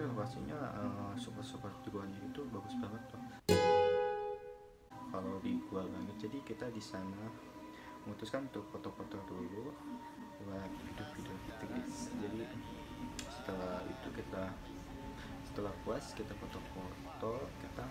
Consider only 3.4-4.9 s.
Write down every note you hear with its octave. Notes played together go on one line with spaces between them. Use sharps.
G#4 B4 G#5